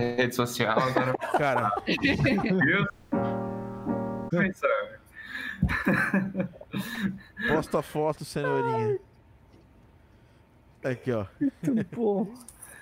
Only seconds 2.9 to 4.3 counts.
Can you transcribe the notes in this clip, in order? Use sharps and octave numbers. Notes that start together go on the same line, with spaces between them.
A#2 G3 A#3 C#4
A#2 G3 A#3 C#4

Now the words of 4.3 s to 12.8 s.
me salve. posta a foto, cenourinha. Aqui, ó. Pô,